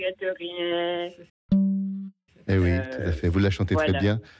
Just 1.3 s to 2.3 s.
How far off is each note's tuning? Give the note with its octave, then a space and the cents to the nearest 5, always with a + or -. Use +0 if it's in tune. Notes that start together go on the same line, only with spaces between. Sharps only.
G3 -15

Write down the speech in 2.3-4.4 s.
Eh oui, tout à fait. Vous la chantez très bien.